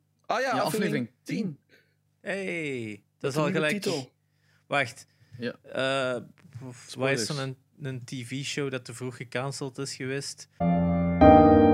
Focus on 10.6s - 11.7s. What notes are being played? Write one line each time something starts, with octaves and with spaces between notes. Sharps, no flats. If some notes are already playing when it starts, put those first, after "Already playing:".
Already playing: F2 F3 D5 F5
G2 D#3 A#3 D#5 G5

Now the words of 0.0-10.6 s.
Ah ja, Ja, aflevering aflevering 10. Hey, dat is al gelijk. titel. Wacht. Ja. eh wat is zo'n een, tv-show dat te vroeg gecanceld is geweest?